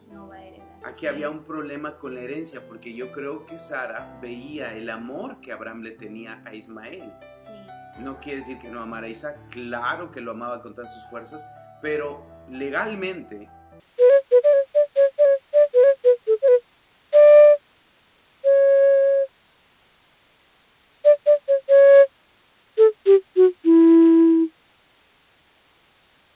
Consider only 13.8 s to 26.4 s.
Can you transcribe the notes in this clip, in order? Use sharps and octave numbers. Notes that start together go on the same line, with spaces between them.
B4
C#5
B4
D5
C#5
D5
C#5
D5
C#5
D5
B4
C#5
B4
A4
C#5
B4
D5
C#5
D5
D5
C#5
C#5
A4
G4
F#4
E4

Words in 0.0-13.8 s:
No va a heredar. Aquí había un problema con la herencia porque yo creo que Sara veía el amor que Abraham le tenía a Ismael. Sí. No quiere decir que no amara a Isaac, claro que lo amaba con todas sus fuerzas, pero legalmente,